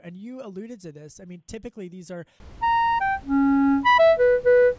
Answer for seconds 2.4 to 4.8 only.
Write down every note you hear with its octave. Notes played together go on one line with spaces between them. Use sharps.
A#5
G5
C#4
B5
E5
B4
B4